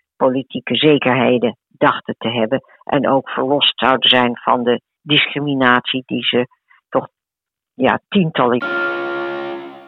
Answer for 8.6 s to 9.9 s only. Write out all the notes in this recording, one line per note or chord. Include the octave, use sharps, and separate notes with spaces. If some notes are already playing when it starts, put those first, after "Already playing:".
C#4 F4 F6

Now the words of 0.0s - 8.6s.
politieke zekerheden dachten te hebben En ook verlost zouden zijn van de discriminatie die ze toch ja, tientallen